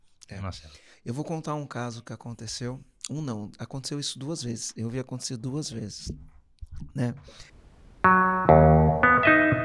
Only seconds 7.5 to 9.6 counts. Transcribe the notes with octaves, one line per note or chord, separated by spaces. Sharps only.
F#3
D#2
B3
D#4 D#5 E5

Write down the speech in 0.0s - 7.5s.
É. Marcelo. Eu vou contar um caso que aconteceu. Um não, aconteceu isso duas vezes. Eu vi acontecer duas vezes, né?